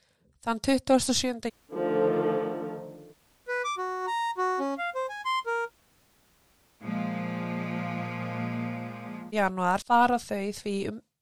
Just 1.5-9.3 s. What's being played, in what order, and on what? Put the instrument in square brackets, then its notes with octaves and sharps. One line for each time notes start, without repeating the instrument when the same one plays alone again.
[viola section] D3 D#3 F3 A3 A4
[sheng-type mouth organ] B4
D6
F#4
A#5
F#4
C#4
F5
C5
G#5
C6
A#4
[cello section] A#2 F3 G#3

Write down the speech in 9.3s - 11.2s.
januar fara þau því um